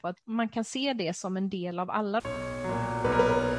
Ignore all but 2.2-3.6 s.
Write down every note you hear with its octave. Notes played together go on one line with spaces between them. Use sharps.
B1 C#5
A#2 F#3
B1 B4
A#4
B4